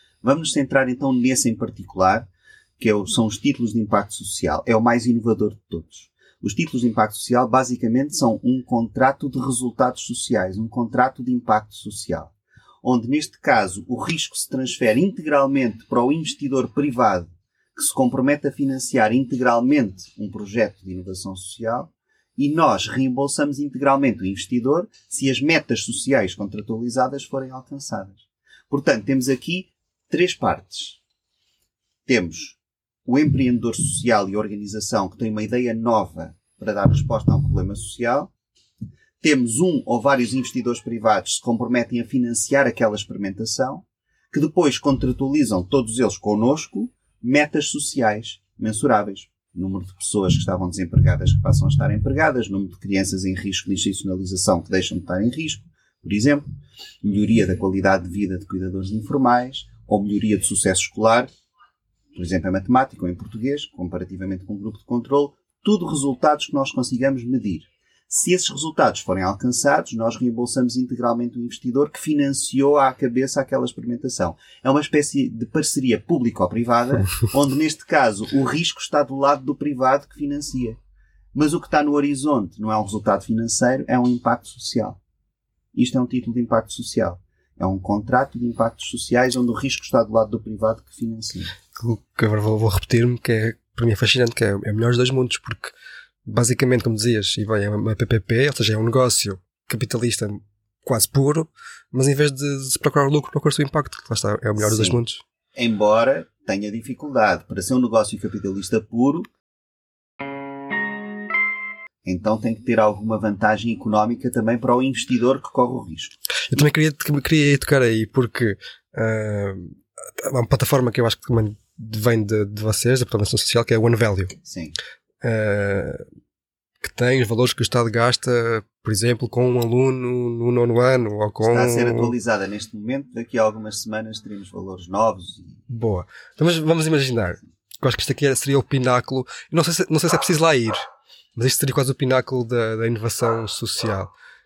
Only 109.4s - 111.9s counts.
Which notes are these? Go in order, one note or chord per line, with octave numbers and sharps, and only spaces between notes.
C#3
G#3 F#4 A#5
E5 C6